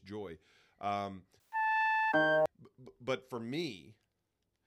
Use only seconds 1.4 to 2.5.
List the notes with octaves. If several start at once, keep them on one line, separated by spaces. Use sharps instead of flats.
A5
D#3 G6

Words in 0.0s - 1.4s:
joy. Um,